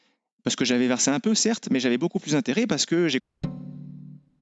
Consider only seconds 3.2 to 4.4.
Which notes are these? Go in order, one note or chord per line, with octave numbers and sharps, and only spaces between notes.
D3 F#3 B3 C4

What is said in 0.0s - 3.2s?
Parce que j'avais versé un peu, certes, mais j'avais beaucoup plus d'intérêts parce que j'ai